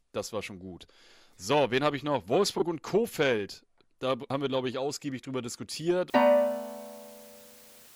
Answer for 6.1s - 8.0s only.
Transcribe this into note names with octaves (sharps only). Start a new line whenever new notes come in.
A3 B3 D5 A#5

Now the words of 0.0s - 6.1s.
das war schon gut. So, wen habe ich noch? Wolfsburg und Kofeld. Da haben wir, glaube ich, ausgiebig drüber diskutiert.